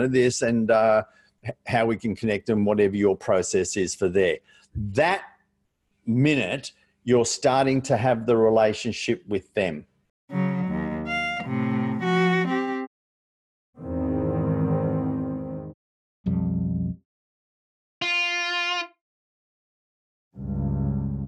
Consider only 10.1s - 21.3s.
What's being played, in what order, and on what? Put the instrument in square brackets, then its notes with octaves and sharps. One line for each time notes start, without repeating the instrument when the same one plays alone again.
[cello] C#3 F#3
D#2
F5
A2 C3
F3 F#4
C4 G4
[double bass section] E2 G#2 D#3 C4
[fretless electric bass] B1 F2 G3
[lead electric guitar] F4
[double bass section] C#2 G2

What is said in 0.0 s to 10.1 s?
to this, and uh, how we can connect them, whatever your process is for there. That minute, you're starting to have the relationship with them.